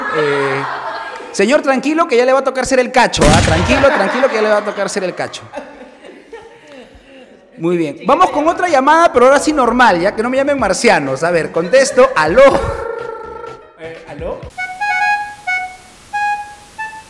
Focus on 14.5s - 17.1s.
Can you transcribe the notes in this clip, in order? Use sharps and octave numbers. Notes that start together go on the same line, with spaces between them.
F#5
G#5
F#5
G#5
F#5
G#5
A5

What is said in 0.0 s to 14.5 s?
eh, señor, tranquilo que ya le va a tocar ser el cacho, ¿ah? Tranquilo, tranquilo que ya le va a tocar ser el cacho. Muy bien. Vamos con otra llamada, pero ahora sí normal, ya que no me llamen marcianos. A ver, contesto. Aló. Eh, ¿Aló?